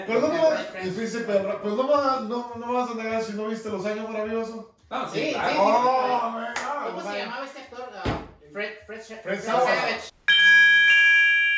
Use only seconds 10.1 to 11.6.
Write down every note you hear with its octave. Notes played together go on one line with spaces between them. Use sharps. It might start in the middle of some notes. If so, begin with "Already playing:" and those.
G#6 D7 G7
G#6 D7 F7